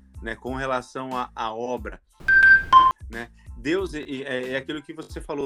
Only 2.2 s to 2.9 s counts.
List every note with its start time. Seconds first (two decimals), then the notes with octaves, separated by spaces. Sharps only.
2.28 G6
2.43 G6
2.73 C6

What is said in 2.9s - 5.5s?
Né? Deus é, é, aquilo que você falou.